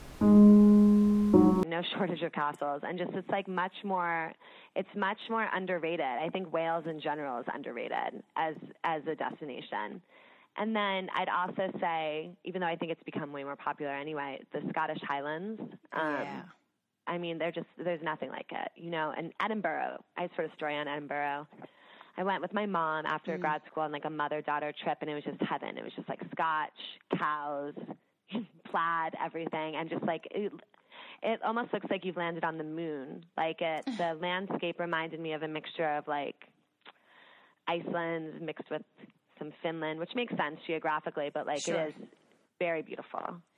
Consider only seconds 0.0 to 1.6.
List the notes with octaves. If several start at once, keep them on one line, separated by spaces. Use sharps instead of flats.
G#3
F#3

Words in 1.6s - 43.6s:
No shortage of castles, and just it's like much more. It's much more underrated. I think Wales in general is underrated as as a destination. And then I'd also say, even though I think it's become way more popular anyway, the Scottish Highlands. Um, yeah. I mean, they're just there's nothing like it, you know. And Edinburgh, I sort of story on Edinburgh. I went with my mom after mm. grad school on like a mother daughter trip, and it was just heaven. It was just like scotch, cows, plaid, everything, and just like it, it almost looks like you've landed on the moon. Like it, the landscape reminded me of a mixture of like Iceland mixed with some Finland, which makes sense geographically, but like Sure. it is very beautiful,